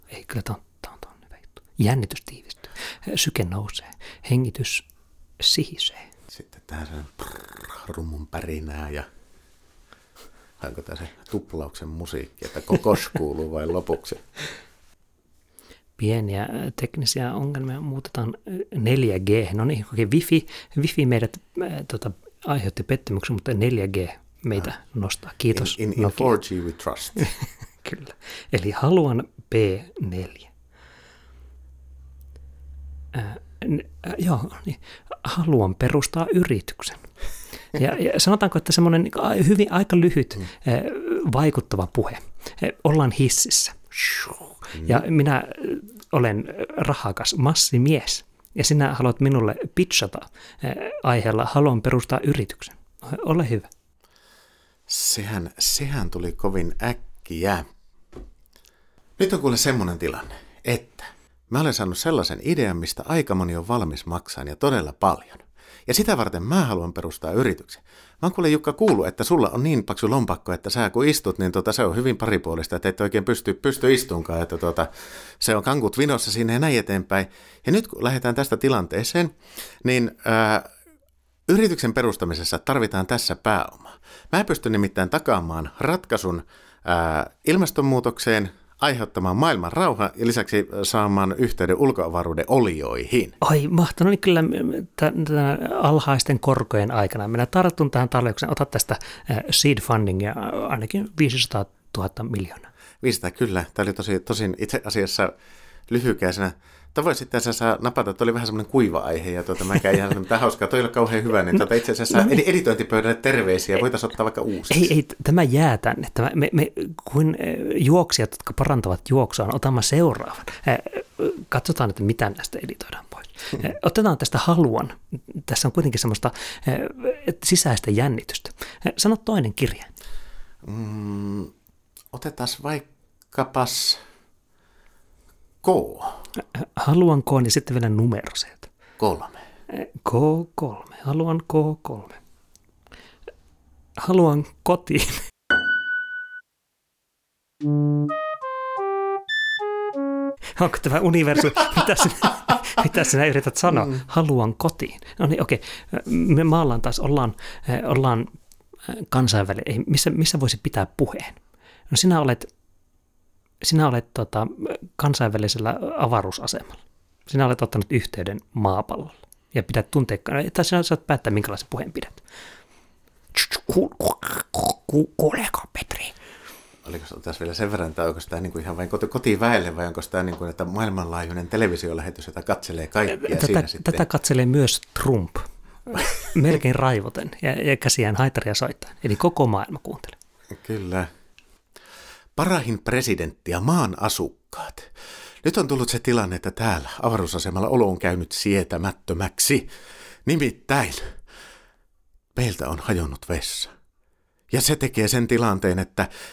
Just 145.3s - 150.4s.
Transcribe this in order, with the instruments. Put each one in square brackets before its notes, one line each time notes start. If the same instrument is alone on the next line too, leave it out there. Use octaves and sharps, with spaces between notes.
[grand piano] F#6
[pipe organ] D3
D#5
C5
G4
A6
G#4
C#4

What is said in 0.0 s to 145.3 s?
Ei, kyllä tämä on, tämä on, tämä on hyvä juttu. Jännitys tiivistyy, syke nousee, hengitys sihisee. Sitten tähän sen rummun pärinää ja onko tämä se tuplauksen musiikki, että kokos kuuluu vai lopuksi? pieniä teknisiä ongelmia muutetaan 4G. No niin, okei, Wifi, Wifi meidät äh, tota, aiheutti pettymyksen, mutta 4G meitä ah. nostaa. Kiitos In, in, in 4G we trust. Kyllä. Eli haluan P4. Äh, äh, joo, niin. haluan perustaa yrityksen. Ja, ja sanotaanko, että semmoinen niin hyvin aika lyhyt mm. äh, vaikuttava puhe. Äh, ollaan hississä. Mm. Ja minä olen rahakas massimies ja sinä haluat minulle pitchata eh, aiheella, haluan perustaa yrityksen. Ole hyvä. Sehän, sehän tuli kovin äkkiä. Nyt on kuule semmoinen tilanne, että mä olen saanut sellaisen idean, mistä aika moni on valmis maksamaan ja todella paljon. Ja sitä varten mä haluan perustaa yrityksen. Mä oon kuule Jukka kuullut, että sulla on niin paksu lompakko, että sä kun istut, niin tota, se on hyvin paripuolista, että et oikein pysty, pysty istunkaan, että tota, se on kankut vinossa sinne ja näin eteenpäin. Ja nyt kun lähdetään tästä tilanteeseen, niin ää, yrityksen perustamisessa tarvitaan tässä pääomaa. Mä pystyn nimittäin takaamaan ratkaisun ää, ilmastonmuutokseen, aiheuttamaan maailman rauha ja lisäksi saamaan yhteyden ulkoavaruuden olioihin. Oi, mahtanut niin kyllä tämän alhaisten korkojen aikana. Minä tartun tähän tarjoukseen, ota tästä seed fundingia ainakin 500 000 miljoonaa. 500 kyllä. Tämä oli tosi, tosin itse asiassa lyhykäisenä Toi sitten asiassa napata, että oli vähän semmoinen kuiva aihe ja tuota, mä käin ihan mitään hauskaa. Toi ei ole kauhean hyvä, niin tuota, itse asiassa no, editointipöydälle terveisiä. Voitaisiin ottaa vaikka uusi. Ei, ei, tämä jää tänne. Tämä, me, me, kuin juoksijat, jotka parantavat juoksua, otamme seuraavan. Katsotaan, että mitä näistä editoidaan pois. Hmm. Otetaan tästä haluan. Tässä on kuitenkin semmoista sisäistä jännitystä. Sano toinen kirja. Mm, otetaan vaikkapas K. Haluan K, niin sitten vielä numero sieltä. Kolme. K3. Haluan K3. Haluan kotiin.